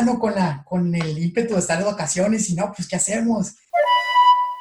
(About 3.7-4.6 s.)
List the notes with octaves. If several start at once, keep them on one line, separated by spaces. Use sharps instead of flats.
F5
D5
B5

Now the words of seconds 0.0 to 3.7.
no con, la, con el ímpetu de estar de vacaciones y no, pues ¿qué hacemos?